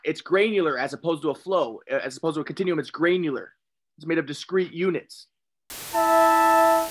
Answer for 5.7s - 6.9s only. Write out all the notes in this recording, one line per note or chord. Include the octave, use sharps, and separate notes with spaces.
E4 E5 A5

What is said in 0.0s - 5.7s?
It's granular as opposed to a flow. uh, As opposed to a continuum, it's granular. It's made of discrete units.